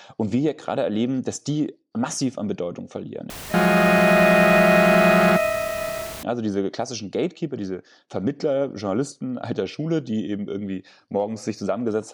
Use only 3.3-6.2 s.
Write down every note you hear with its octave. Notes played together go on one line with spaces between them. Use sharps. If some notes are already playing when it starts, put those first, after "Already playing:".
F3 F#3 G#3 D#5 E5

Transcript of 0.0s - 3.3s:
Und wir hier gerade erleben, dass die massiv an Bedeutung verlieren.